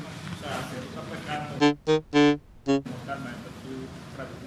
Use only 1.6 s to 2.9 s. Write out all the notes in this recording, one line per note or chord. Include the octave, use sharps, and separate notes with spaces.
D3
D#3
D3
C#3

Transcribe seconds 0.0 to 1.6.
no, o sea, si tú estás pecando